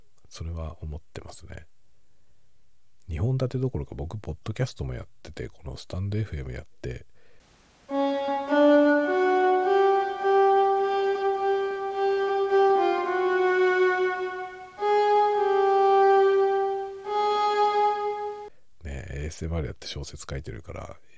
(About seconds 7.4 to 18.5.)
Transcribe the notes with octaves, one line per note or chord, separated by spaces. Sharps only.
C#4
D4
F#4
G4
G4
G4
G4
G4
G4
F4
F#4
G#4
G4
G#4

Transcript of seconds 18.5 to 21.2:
ね、ASMR やって小説書いてるから、